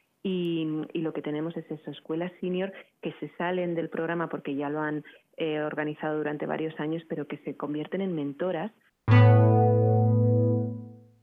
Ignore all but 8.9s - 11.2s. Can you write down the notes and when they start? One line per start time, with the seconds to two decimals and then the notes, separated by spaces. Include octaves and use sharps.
9.08 A2 B3